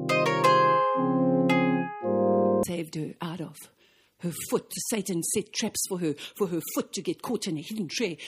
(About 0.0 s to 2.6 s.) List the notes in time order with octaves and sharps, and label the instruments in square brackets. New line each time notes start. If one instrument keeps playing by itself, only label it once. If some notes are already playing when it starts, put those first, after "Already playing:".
Already playing: [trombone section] C3 D#3 G3 C4 F4
[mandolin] C5 D#5
A#4 C#5
G#4 C5
[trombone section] C#3 F3 C4
[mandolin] G#4
[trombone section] G#2 G3 A#3 F4 C5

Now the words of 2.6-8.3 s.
saved her out of. Her foot, Satan set traps for her, for her foot to get caught in a hidden tree,